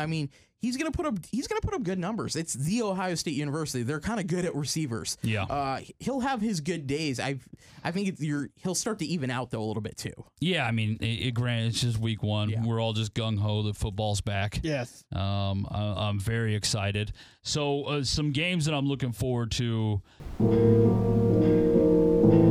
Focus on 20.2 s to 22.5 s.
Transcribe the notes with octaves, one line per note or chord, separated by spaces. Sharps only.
A2 F#3 A#3
A2 F#3 A#3
F3 A#3 D#4
F3 A#3 D#4
A2 E3 G#3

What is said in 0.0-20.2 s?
I mean, he's gonna put up he's gonna put up good numbers. It's the Ohio State University. They're kind of good at receivers. Yeah. uh, he'll have his good days. I I think it's, you're he'll start to even out though a little bit too. Yeah, I mean, it, it, granted, it's just week one. Yeah. We're all just gung ho that football's back. yes. Um, I, I'm very excited. So, uh, some games that I'm looking forward to